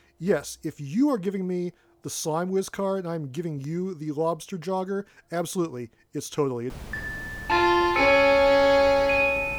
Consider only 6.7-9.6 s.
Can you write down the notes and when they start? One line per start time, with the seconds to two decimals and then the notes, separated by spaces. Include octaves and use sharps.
6.93 A6
7.50 F4 A5 A6
7.96 C#4 G#4 E6 C#7 D#7
9.09 D#7